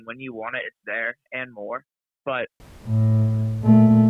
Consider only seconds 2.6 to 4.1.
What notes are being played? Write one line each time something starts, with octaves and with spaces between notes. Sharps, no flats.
A2
A#2 A3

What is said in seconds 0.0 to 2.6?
when you want it, it's there and more. But